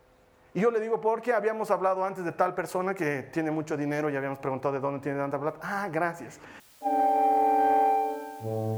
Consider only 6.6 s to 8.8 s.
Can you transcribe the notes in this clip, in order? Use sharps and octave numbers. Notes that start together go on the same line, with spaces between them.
C#4 D4 A4 D5 G5
A2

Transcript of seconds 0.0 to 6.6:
Y yo le digo, porque habíamos hablado antes de tal persona que tiene mucho dinero y habíamos preguntado de dónde tiene tanta plata. Ah, gracias.